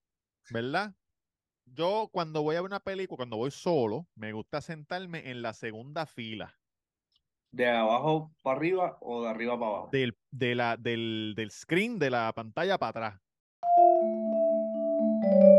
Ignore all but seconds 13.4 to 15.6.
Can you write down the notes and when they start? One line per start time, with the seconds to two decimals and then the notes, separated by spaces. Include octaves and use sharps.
13.63 F5
13.77 F4 E5
13.96 E5
14.01 A3
14.14 E5
14.26 D4
14.33 E5
14.50 A3
14.74 D4
14.99 A3
15.22 G3 D5
15.32 C#5
15.41 D5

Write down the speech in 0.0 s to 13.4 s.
¿verdad? Yo cuando voy a ver una película, cuando voy solo, me gusta sentarme en la segunda fila ¿De abajo para arriba o de arriba para abajo? del, de la, del, del screen de la pantalla para atrás.